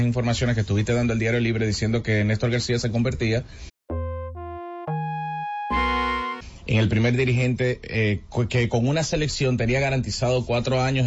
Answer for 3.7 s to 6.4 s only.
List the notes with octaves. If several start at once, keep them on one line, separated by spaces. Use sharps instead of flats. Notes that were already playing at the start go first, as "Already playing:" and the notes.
E2 C5
F4
D#3 G#5
B1 B3 F#4 A#4 C6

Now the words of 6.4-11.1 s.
en el primer dirigente eh, que con una selección tenía garantizado cuatro años,